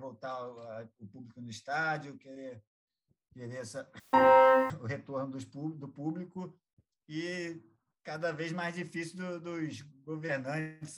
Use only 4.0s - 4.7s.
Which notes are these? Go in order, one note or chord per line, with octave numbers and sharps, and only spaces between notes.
C4 A#5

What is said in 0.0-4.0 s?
voltar o, o público no estádio, querer, querer essa,